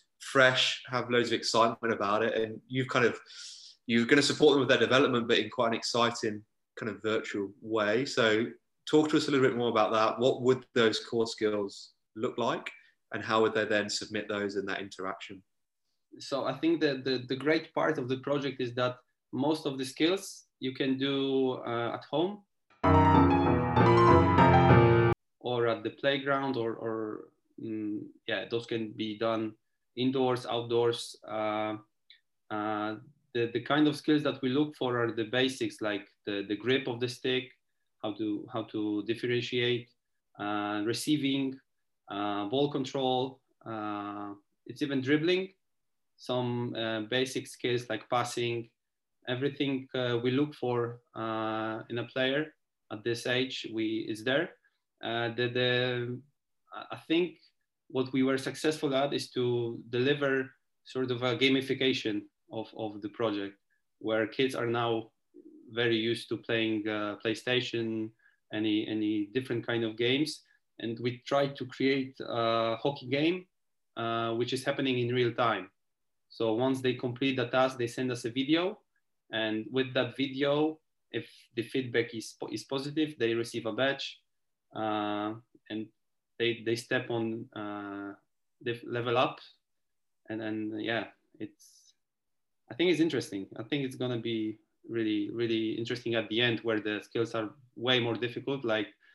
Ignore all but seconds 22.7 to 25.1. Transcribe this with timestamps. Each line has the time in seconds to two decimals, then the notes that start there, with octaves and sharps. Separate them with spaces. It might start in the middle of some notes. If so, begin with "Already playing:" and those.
22.84 F#2 D#3 B5
22.94 A#5
23.05 A#5
23.14 E2 C#3 F3 A5
23.30 G#5
23.46 E2 B2
23.76 A#2 A5
23.80 F3
23.86 B5
23.97 C6
24.07 F#2 C#3 E3 B5
24.38 F2 C3 F3 A#5
24.54 G5
24.69 A#2 F3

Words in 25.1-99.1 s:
or at the playground or, or um, yeah, those can be done indoors, outdoors. Uh, uh, the, the kind of skills that we look for are the basics like the, the grip of the stick, how to, how to differentiate, uh, receiving, uh, ball control. Uh, it's even dribbling, some basic skills like passing, everything we look for in a player at this age we is there. the, the, I think what we were successful at is to deliver sort of a gamification of, of the project where kids are now very used to playing uh, PlayStation, any any different kind of games. And we try to create a hockey game uh, which is happening in real time. So once they complete the task they send us a video. And with that video if the feedback is, is positive they receive a badge uh, and they, they step on uh, they level up and then yeah it's i think it's interesting i think it's to be really really interesting at the end where the skills are way more difficult like